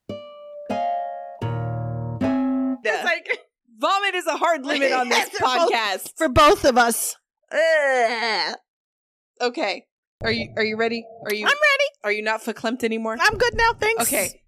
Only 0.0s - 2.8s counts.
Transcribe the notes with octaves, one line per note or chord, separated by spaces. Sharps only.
D5
C#5 D#5 F5 G#5
D#2 A#2 C#5
C4 C#5 E5 G#5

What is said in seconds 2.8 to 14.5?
It's like Vomit is a hard limit on this both- podcast. for both of us. Okay. Are you are you ready? Are you I'm ready. are you not verklempt anymore? I'm good now. Thanks. Okay.